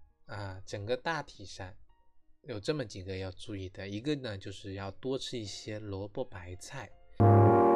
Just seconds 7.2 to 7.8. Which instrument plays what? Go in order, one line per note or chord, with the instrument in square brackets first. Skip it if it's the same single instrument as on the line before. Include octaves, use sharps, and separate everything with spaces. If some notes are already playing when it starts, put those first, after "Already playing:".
Already playing: [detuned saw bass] G#2 [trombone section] G3 A#3 C#4 F4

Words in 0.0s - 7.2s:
啊，整个大体上有这么几个要注意的。一个呢，就是要多吃一些萝卜白菜。